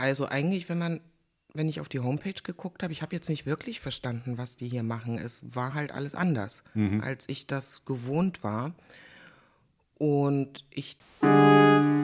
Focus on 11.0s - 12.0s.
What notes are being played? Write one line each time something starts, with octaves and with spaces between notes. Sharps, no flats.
D3 G3 G#3 G#4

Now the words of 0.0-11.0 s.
also eigentlich, wenn man, wenn ich auf die Homepage geguckt habe, ich habe jetzt nicht wirklich verstanden, was die hier machen. Es war halt alles anders, mhm. als ich das gewohnt war. Und ich